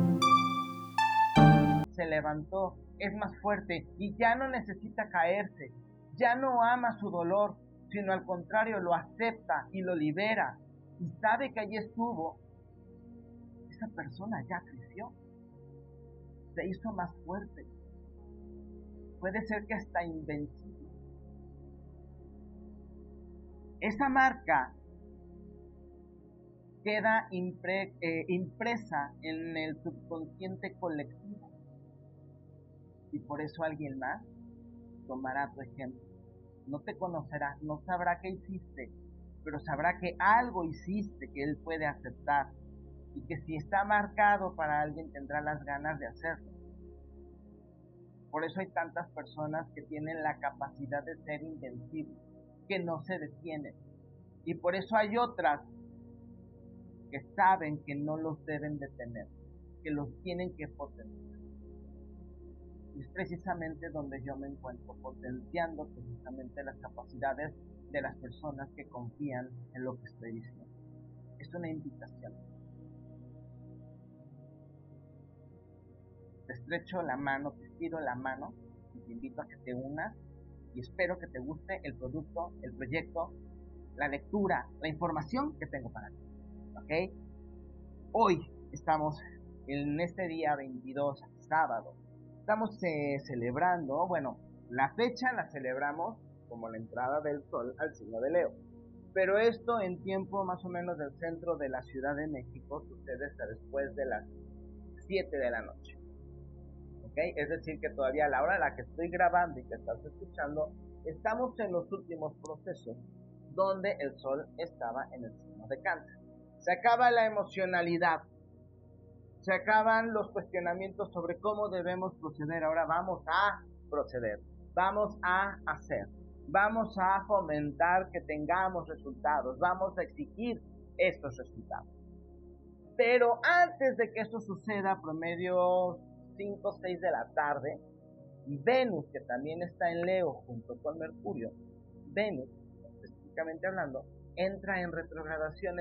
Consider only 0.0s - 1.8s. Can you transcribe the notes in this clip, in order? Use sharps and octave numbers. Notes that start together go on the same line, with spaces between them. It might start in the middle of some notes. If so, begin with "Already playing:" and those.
Already playing: A2 F3 C4
D6
A5
G1 G2 D#3 A3 D4 G5